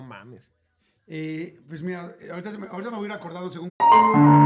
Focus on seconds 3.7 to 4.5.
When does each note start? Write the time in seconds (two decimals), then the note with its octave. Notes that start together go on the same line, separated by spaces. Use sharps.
3.80 A#5
3.91 A3 C6
4.14 D3
4.24 A#5